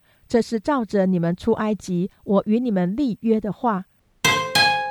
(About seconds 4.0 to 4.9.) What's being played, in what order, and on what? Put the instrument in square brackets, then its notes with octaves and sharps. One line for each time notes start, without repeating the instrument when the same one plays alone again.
[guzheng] C5
G#5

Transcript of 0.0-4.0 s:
这是照着你们出埃及，我与你们立约的话。